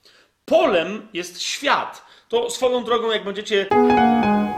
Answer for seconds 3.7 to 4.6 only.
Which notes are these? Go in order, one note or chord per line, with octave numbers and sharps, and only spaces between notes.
B3 G#4
G#5
A#3 F#5
G#3 G#5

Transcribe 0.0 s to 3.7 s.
Polem jest świat. To swoją drogą, jak będziecie